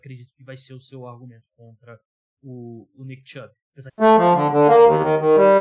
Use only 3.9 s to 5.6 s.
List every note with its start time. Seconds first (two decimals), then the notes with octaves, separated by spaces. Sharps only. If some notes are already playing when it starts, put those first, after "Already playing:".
4.00 A3
4.17 F3
4.34 D3
4.51 D3
4.68 A#3
4.85 D#2
5.02 D#3
5.19 D#3
5.36 G3